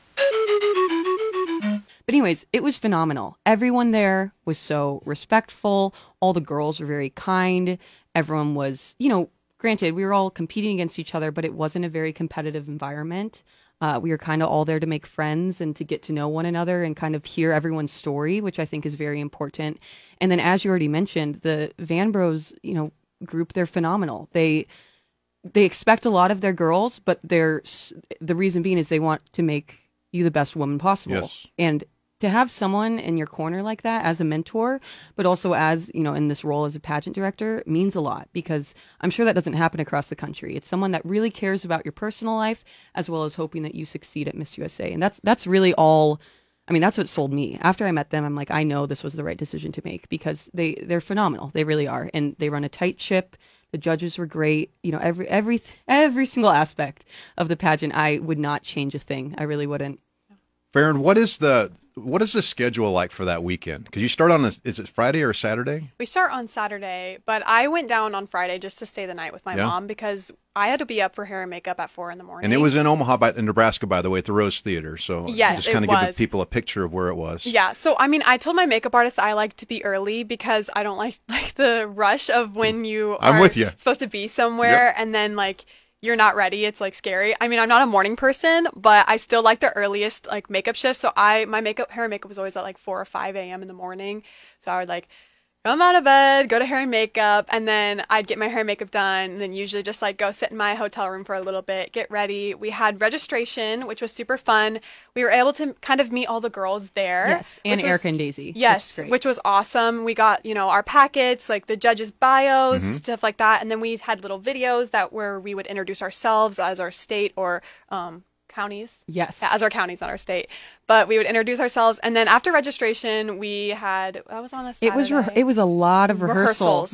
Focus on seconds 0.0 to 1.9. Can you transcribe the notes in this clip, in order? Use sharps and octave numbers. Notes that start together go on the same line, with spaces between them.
C#5
A4
G#4
G#4
F#4
E4
F#4
A4
F#4
E4
G#3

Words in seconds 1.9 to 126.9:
But anyways, it was phenomenal. Everyone there was so respectful. All the girls were very kind. Everyone was, you know, granted we were all competing against each other, but it wasn't a very competitive environment. Uh, we were kind of all there to make friends and to get to know one another and kind of hear everyone's story, which I think is very important. And then, as you already mentioned, the Vanbros, you know, group, they're phenomenal. They they expect a lot of their girls, but they're the reason being is they want to make you the best woman possible. Yes. And to have someone in your corner like that as a mentor, but also as, you know, in this role as a pageant director means a lot because I'm sure that doesn't happen across the country. It's someone that really cares about your personal life as well as hoping that you succeed at Miss USA. And that's that's really all I mean, that's what sold me. After I met them, I'm like, I know this was the right decision to make because they they're phenomenal. They really are, and they run a tight ship. The judges were great. You know, every every every single aspect of the pageant, I would not change a thing. I really wouldn't. Farron, what is the what is the schedule like for that weekend? Because you start on a, is it Friday or Saturday? We start on Saturday, but I went down on Friday just to stay the night with my Yeah. mom because I had to be up for hair and makeup at four in the morning. And it was in Omaha, by, in Nebraska, by the way, at the Rose Theater. So Yes, just kind of give people a picture of where it was. Yeah, so I mean, I told my makeup artist I like to be early because I don't like like the rush of when you I'm with you. supposed to be somewhere and then like you're not ready. It's like scary. I mean, I'm not a morning person, but I still like the earliest like makeup shift. So I my makeup hair and makeup was always at like four or five a.m. in the morning. So I would like come out of bed, go to hair and makeup, and then I'd get my hair and makeup done, and then usually just like go sit in my hotel room for a little bit, get ready. We had registration, which was super fun. We were able to kind of meet all the girls there. Yes, and which was- and Daisy. Yes, which, which was awesome. We got, you know, our packets, like the judges' bios, Mm-hmm. stuff like that. And then we had little videos that where we would introduce ourselves as our state or um, counties. Yes. Yeah, as our counties, not our state. But we would introduce ourselves. And then after registration, we had, that was on a Saturday. It was re- it was a lot of rehearsal, Rehearsals.